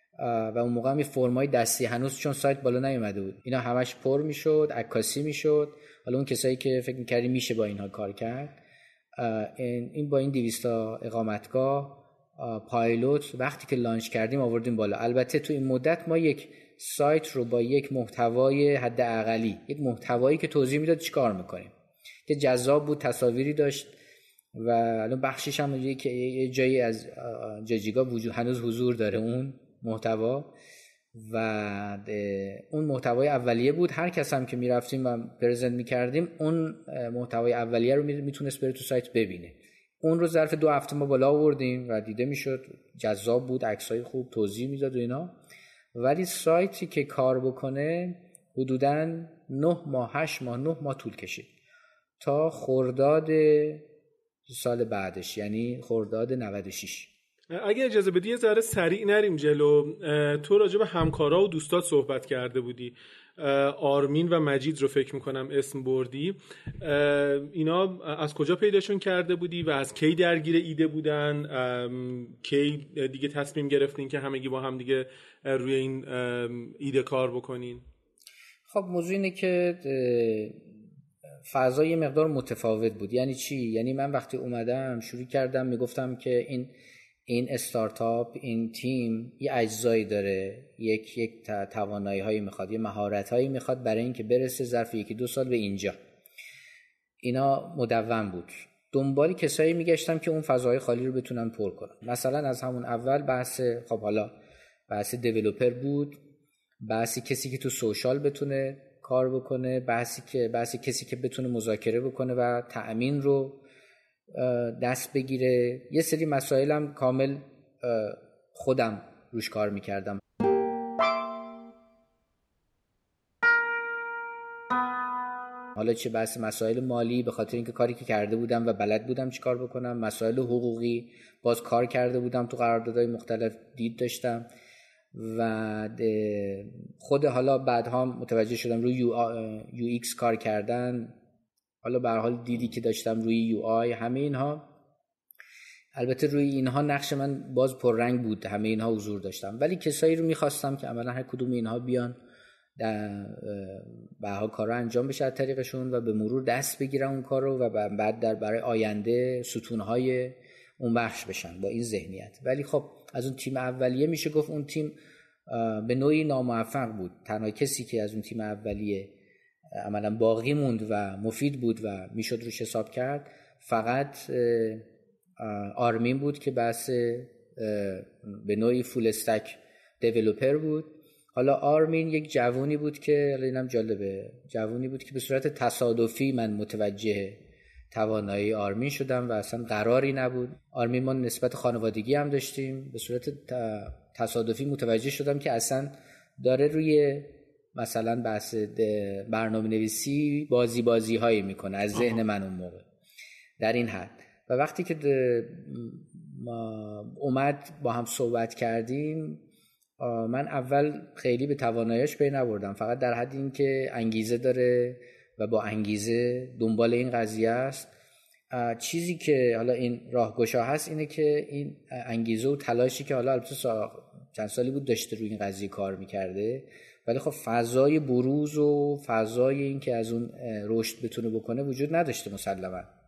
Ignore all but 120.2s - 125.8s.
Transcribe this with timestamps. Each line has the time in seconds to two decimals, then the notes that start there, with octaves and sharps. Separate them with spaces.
120.40 A#3 G4
120.99 E5 C6 D6
123.43 A#4
124.70 B3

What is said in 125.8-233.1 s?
حالا چه بحث مسائل مالی به خاطر اینکه کاری که کرده بودم و بلد بودم چی کار بکنم. مسائل حقوقی باز کار کرده بودم تو قراردادهای مختلف دید داشتم. و خود حالا بعدها متوجه شدم روی UX کار کردن حالا به حال دیدی که داشتم روی UI همه اینها. البته روی اینها نقش من باز پررنگ بود همه اینها حضور داشتم. ولی کسایی رو می‌خواستم که عملا هر کدوم اینها بیان در به کار انجام بشه از طریقشون و به مرور دست بگیرن اون کار رو و بعد در برای آینده ستونهای اون بخش بشن با این ذهنیت. ولی خب از اون تیم اولیه میشه گفت اون تیم به نوعی ناموفق بود. تنها کسی که از اون تیم اولیه عملا باقی موند و مفید بود و می‌شد روش حساب کرد. فقط آرمین بود که بحث به نوعی فول استک دیولوپر بود. حالا آرمین یک جوونی بود که اینم جالبه جوونی بود که به صورت تصادفی من متوجه توانایی آرمین شدم و اصلا قراری نبود. آرمین ما نسبت خانوادگی هم داشتیم. به صورت تصادفی متوجه شدم که اصلا داره روی مثلا بحث برنامه نویسی بازی بازی هایی می‌کنه از ذهن من اون موقع. در این حد. و وقتی که اومد با هم صحبت کردیم من اول خیلی به تواناییش پی نبردم. فقط در حد اینکه انگیزه داره و با انگیزه دنبال این قضیه است. چیزی که حالا این راهگشا هست اینه که این انگیزه و تلاشی که حالا البته چند سالی بود داشته روی این قضیه کار می‌کرده ولی خب فضای بروز و فضای این که از اون رشد بتونه بکنه وجود نداشته مسلما.